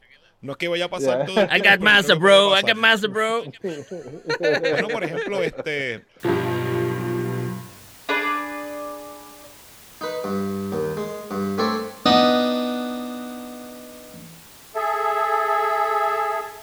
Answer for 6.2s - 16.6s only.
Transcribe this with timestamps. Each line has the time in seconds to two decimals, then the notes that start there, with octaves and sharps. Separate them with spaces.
6.24 B1 G2 F3
8.09 D4 G#4 B4 D5
10.01 D#4 B4
10.24 G2
10.72 D#2
10.97 G#3
11.31 G2
11.58 A3 C4 D4 A4 C#5 D5
12.06 B3 D4 D#4 D#5 F#5 G5
14.75 G#4 A4 E5